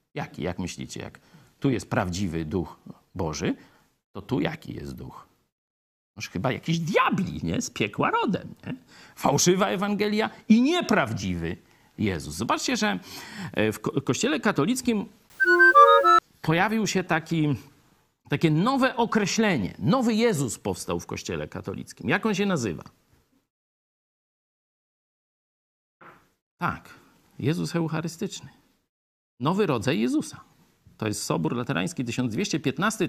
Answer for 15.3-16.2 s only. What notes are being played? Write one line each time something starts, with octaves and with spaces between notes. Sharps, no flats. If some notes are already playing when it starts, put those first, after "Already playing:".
G6
F4 F#6
G6
A#4 C#5 D6
D#6
F4 E6